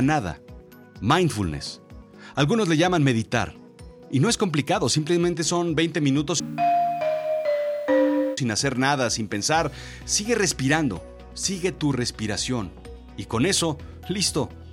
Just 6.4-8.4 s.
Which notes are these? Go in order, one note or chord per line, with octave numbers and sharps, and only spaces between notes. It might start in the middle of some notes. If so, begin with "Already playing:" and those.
Already playing: D#3 A#3 D4
F5
D#5
D5
D4 C5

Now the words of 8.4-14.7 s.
sin hacer nada, sin pensar. Sigue respirando, sigue tu respiración. Y con eso, listo,